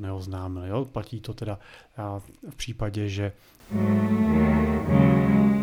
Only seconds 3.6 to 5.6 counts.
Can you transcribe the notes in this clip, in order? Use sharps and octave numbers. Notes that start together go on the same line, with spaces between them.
G#2 F#3 A3
D#2 D#3 F#3
D#2 C#3 F#3 G#3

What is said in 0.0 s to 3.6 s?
neoznámili. Jo? Platí to teda v případě, že